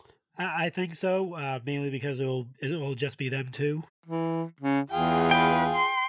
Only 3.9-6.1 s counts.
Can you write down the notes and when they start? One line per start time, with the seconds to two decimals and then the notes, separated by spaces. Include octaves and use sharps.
4.06 E3
4.61 C#3
4.90 E2 F4 G#4 G5
5.31 B4 G5
5.75 C6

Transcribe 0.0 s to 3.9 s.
I think so, uh, mainly because it'll it'll just be them two.